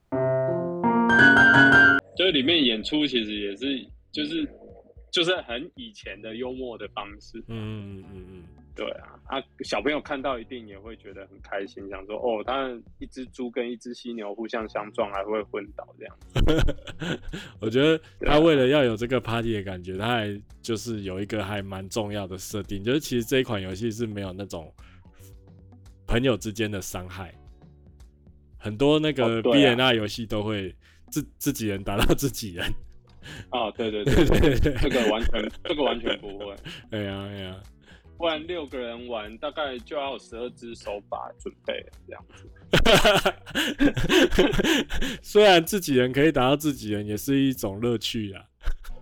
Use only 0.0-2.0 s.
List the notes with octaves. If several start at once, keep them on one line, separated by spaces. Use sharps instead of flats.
C3
F3
A#3
G6
C#3 F#6 G#6
F6 G6
C#3 F#6 G#6
F6 G6